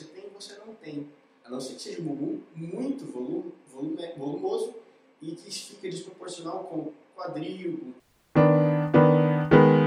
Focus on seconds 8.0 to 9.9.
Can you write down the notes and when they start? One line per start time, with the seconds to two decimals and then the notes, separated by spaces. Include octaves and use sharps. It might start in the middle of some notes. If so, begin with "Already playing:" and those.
8.35 D#3 B3 D4
8.94 D#3 B3 D4
9.51 D#3 G#3 B3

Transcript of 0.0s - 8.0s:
tem, você não tem. A não ser que seja um bumbum muito volume, volume, volumoso e que fica desproporcional com quadril, com